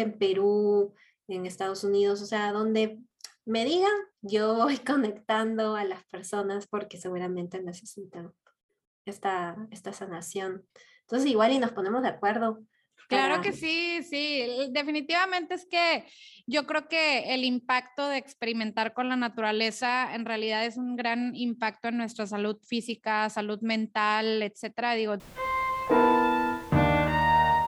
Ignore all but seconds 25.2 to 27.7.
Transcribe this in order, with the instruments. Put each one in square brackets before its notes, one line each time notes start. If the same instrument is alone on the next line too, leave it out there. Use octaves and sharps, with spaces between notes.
[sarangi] C5
[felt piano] B3 E4 A#4 [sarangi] A5
[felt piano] D#2 [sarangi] D4
[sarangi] A#5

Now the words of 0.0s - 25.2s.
en Perú, en Estados Unidos, o sea, donde me digan, yo voy conectando a las personas porque seguramente necesitan esta, esta sanación. Entonces igual y nos ponemos de acuerdo Claro que sí, sí, definitivamente es que yo creo que el impacto de experimentar con la naturaleza en realidad es un gran impacto en nuestra salud física, salud mental, etcétera. Digo,